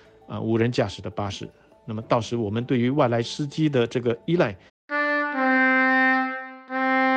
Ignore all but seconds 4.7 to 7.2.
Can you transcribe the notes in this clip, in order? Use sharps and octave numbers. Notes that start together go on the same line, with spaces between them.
D4
C4
C4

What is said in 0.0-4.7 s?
啊无人驾驶的巴士。那么到时我们对于外来司机的这个依赖